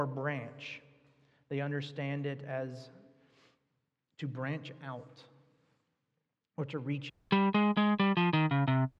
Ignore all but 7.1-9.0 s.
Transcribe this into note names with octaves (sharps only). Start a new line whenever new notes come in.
G3
G#3
G#3
G3
F3
D#3
C#3
C3